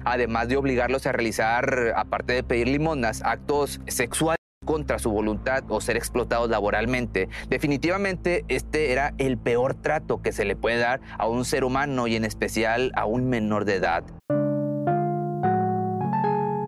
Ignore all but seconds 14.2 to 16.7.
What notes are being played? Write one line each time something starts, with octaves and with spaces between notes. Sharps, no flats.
C#3 G#3 D4 D5
D3 G#3 F4 F5
A2 F3 G#3 F#4 F#5
C#3 F#3 A3 G#5
A5
G#4 G#5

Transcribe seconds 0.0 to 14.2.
además de obligarlos a realizar, aparte de pedir limonas, actos sexuales contra su voluntad o ser explotados laboralmente. Definitivamente este era el peor trato que se le puede dar a un ser humano y en especial a un menor de edad.